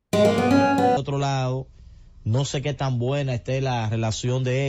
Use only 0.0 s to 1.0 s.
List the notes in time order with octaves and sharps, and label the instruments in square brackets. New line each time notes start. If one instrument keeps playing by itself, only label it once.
[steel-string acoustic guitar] G#3
A#3
B3
C#4
B3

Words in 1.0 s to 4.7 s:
otro lado. No sé qué tan buena esté la relación de